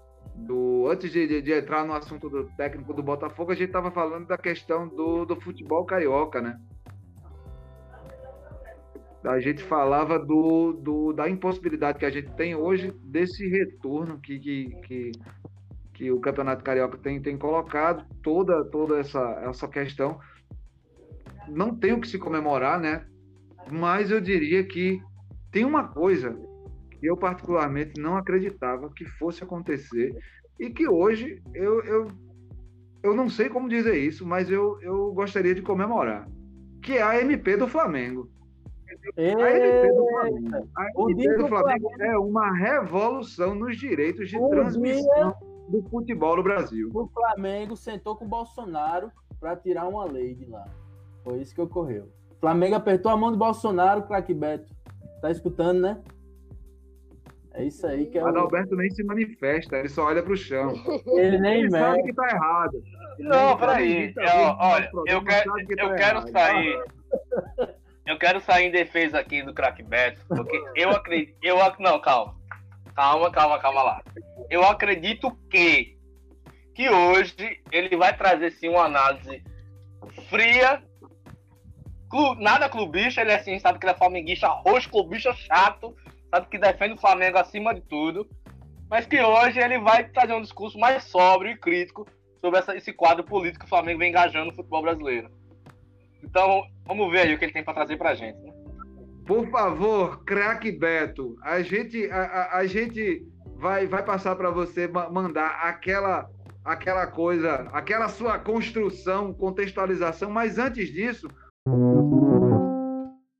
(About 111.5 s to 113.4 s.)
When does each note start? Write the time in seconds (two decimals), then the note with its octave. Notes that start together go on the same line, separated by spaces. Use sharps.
111.66 C3
111.72 B2 B3
111.92 D3
112.12 C3 D#4
112.22 C#3
112.31 B2 F#3
112.42 B2
112.51 A2 C4